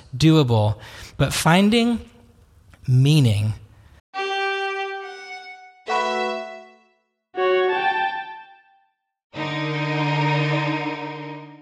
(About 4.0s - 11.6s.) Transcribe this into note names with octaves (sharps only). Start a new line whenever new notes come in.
G4
F#5
A3 F#4 B4 E5
F#4 C#5
G5 A5
D3 D#4 A#4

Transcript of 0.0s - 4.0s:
doable. But finding meaning